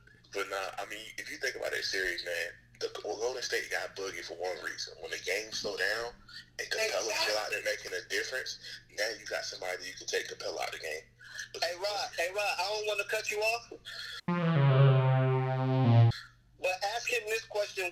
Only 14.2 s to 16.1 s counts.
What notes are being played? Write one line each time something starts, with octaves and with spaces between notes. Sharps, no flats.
F3
E3
C#3
C3
C#3
C3
A#2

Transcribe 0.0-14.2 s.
but nah, I mean, if you think about that series, man, the well, Golden State got Boogie for one reason. When the game slow down and Capela Exactly. still out there making a difference, now you got somebody that you can take Capela out of the game. But, Hey Rod, hey Rod, I don't want to cut you off,